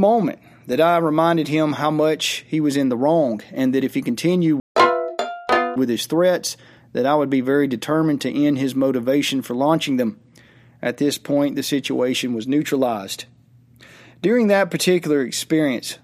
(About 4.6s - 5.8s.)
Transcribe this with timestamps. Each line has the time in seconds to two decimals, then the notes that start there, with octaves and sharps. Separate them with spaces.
4.76 F4 B4 E5
5.19 F5
5.49 B3 F4